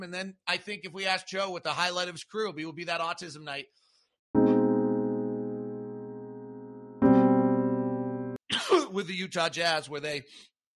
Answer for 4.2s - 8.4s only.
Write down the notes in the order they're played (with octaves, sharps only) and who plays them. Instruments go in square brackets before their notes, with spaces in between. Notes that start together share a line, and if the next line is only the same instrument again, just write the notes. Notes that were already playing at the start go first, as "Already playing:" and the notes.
[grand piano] B2 G#3 C4 D#4
B2 G3 C4